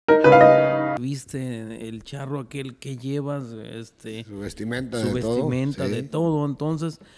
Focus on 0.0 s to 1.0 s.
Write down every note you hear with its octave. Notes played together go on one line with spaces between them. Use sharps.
D#4 A#4
C#3 B4
F5
D#4 D#5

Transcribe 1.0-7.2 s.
viste el charro aquel que llevas, este Su vestimenta su de todo. vestimenta, sí. de todo. Entonces,